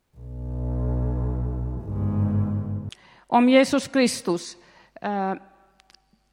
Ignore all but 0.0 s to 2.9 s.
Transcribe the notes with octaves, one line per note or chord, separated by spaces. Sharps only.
B1
G1 G#2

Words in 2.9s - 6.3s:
om Jesus Kristus. Eh,